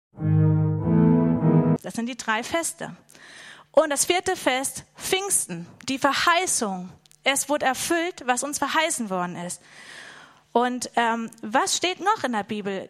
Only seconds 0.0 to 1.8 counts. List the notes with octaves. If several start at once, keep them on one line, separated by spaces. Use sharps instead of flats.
G#2 D#3
E2 E3 A3 B3
A2 D#3 E3 G#3 A#3 B3